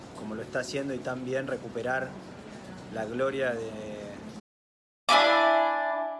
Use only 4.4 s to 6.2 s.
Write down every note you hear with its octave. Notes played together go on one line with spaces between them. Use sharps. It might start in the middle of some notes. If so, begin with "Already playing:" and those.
D4 E4 G#5 D6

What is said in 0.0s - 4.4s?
como lo está haciendo y tan bien, recuperar la gloria de